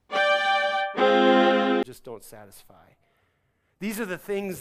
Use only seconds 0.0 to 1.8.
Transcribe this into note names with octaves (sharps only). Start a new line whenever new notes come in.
D5 G5
G#3 C4 F4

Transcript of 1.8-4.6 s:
just don't satisfy. These are the things